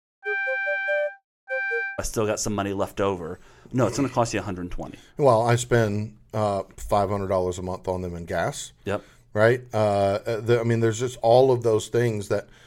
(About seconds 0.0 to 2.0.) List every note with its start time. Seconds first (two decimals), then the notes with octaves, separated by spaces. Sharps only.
0.25 G#4 G5
0.47 C5
0.66 D5
0.88 D5
1.50 C5 G5
1.71 A#4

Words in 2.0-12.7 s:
I still got some money left over. No, it's going to cost you 120. Well, I spend uh, five hundred dollars a month on them in gas. Yep. Right. Uh, the, I mean, there's just all of those things that